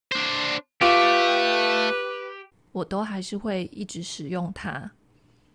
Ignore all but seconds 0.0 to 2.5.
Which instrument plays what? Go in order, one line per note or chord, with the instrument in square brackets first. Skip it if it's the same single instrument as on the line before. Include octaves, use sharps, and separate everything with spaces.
[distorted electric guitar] D4 C5
[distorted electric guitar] A3 [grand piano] F4 [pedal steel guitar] G4 [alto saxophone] B4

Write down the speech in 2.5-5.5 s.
我都还是会一直使用它。